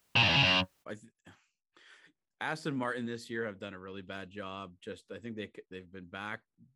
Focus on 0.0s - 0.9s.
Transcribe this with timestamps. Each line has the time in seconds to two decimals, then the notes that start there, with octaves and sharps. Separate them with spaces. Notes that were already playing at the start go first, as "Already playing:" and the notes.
0.16 A#2
0.23 G2
0.29 E2
0.36 C#3
0.42 F#2